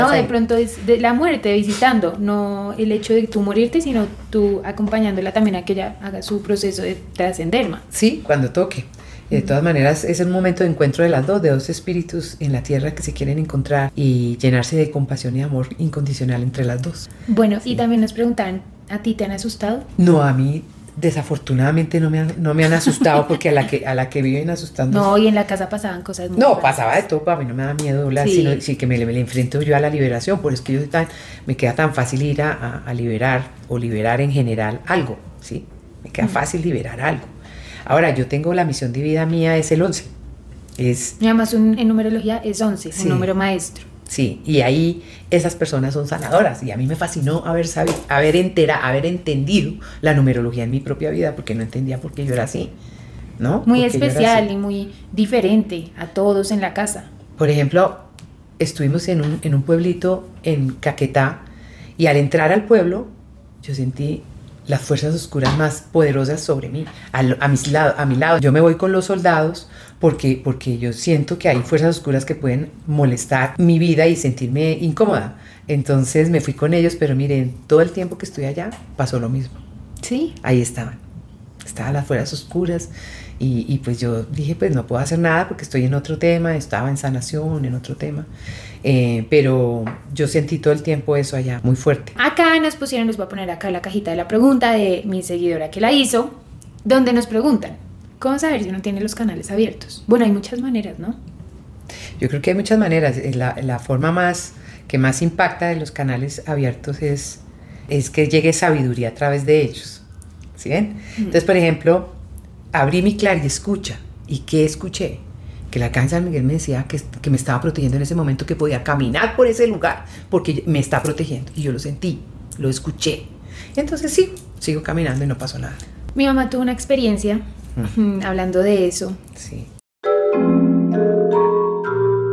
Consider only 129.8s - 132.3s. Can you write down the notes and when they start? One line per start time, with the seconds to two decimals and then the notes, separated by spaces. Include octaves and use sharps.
130.03 F#4 G#4 B4 D5 G5 E6
130.32 F3 G#3 A3 C4 C#4 F4
130.92 F#4 G#4 A4 D#5 F5
131.31 G#4 A#5 B5 C#6
131.84 A#2 G4 B5 E6 F6 G6